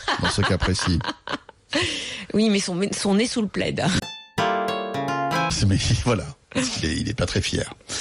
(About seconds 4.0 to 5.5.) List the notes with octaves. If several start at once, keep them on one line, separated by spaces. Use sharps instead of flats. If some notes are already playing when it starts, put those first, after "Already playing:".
A5
G3 A#3 E4 F4 A4
C#5
C#3
F4
E3 E4 C5 G#5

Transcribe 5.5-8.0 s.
Mais voilà. Il est, il est pas très fier.